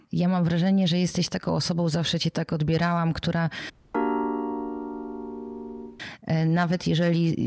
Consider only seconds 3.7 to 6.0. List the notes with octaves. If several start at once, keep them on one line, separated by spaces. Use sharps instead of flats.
A#3 D4 F#4 G4 A#4 A#5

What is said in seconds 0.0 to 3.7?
Ja mam wrażenie, że jesteś taką osobą, zawsze cię tak odbierałam, która